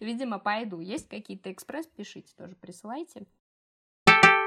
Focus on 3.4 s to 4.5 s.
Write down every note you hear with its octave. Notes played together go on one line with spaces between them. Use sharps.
G4 A4
G4 A4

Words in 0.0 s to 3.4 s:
Видимо, пойду. Есть какие-то экспресс, пишите тоже, присылайте.